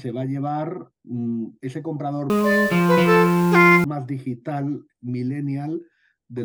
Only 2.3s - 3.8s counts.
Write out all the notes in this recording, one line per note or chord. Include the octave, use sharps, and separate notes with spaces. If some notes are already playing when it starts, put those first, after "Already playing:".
Already playing: G#3
D5
F3
B4
F3
A4
G#4
F4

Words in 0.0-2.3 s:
se va a llevar mm, ese comprador